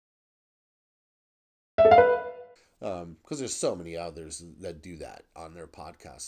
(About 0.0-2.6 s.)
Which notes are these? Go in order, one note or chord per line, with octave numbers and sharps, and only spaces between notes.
E5
A4
F5
B4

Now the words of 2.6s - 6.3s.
because um, there's so many others that do that on their podcasts.